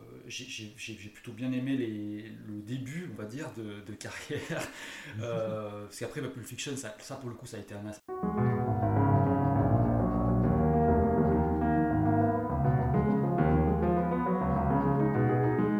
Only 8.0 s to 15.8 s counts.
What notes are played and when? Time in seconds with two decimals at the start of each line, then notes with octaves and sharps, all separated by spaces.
8.08 F#4
8.23 G#3
8.37 B2
8.52 B2
8.67 G#1
8.82 G#1
8.96 C#3
9.11 F#2
9.26 C#3
9.41 G#1
9.55 A#1
9.70 A#2
9.85 A#1
10.00 F#3
10.14 A#1
10.28 F#3
10.43 D#2
10.58 A#3
10.73 A#3
10.88 F1
11.02 A#3
11.17 D#2
11.31 D#3
11.47 D#3
11.61 A#3
11.76 D#3
11.90 G#1
12.05 A#3
12.20 B3
12.35 B3
12.50 C#2
12.64 B2
12.79 C#2
12.94 G#3
13.09 C#3
13.23 F3
13.38 D#2
13.52 D#2
13.67 G#3
13.82 F3
13.97 B3
14.11 B3
14.26 F#3
14.41 C#2
14.56 C#2
14.70 C#3
14.85 G#3
15.00 D#4
15.15 B2
15.29 G#4
15.44 D#4
15.59 G#3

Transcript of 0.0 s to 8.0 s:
j'ai plutôt bien aimé les, le début, on va dire, de, carrière. euh, parce qu'après, bah, Pulp Fiction, ça, ça, pour le coup, ça a été un,